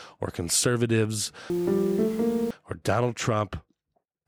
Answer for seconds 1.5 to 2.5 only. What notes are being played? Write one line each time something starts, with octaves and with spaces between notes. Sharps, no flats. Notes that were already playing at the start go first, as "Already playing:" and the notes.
Already playing: F3
G3
A3
A#3